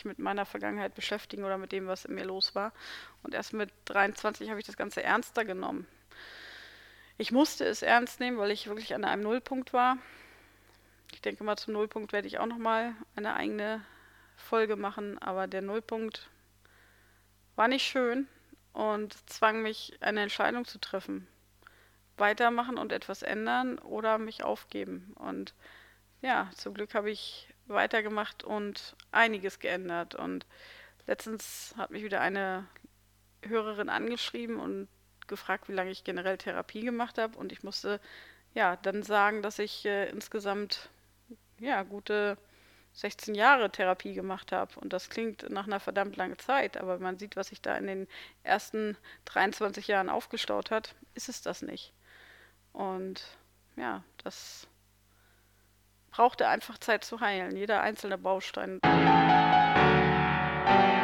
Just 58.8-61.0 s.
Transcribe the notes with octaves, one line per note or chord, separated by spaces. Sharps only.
F2 C#3 E3 A3 F#5 G#5
G5 A5
F#5 G#5
F#5 G#5
D#2 D3 F#3
B1 B2 G3 G5 A5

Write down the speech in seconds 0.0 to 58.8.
mit meiner Vergangenheit beschäftigen oder mit dem, was in mir los war. Und erst mit 23 habe ich das Ganze ernster genommen. Ich musste es ernst nehmen, weil ich wirklich an einem Nullpunkt war. Ich denke mal, zum Nullpunkt werde ich auch nochmal eine eigene Folge machen, aber der Nullpunkt war nicht schön und zwang mich, eine Entscheidung zu treffen. Weitermachen und etwas ändern oder mich aufgeben. Und ja, zum Glück habe ich weitergemacht und einiges geändert. Und letztens hat mich wieder eine Hörerin angeschrieben und gefragt, wie lange ich generell Therapie gemacht habe und ich musste ja dann sagen, dass ich äh, insgesamt ja gute 16 Jahre Therapie gemacht habe und das klingt nach einer verdammt langen Zeit, aber man sieht, was sich da in den ersten 23 Jahren aufgestaut hat, ist es das nicht. Und ja, das brauchte einfach Zeit zu heilen, jeder einzelne Baustein.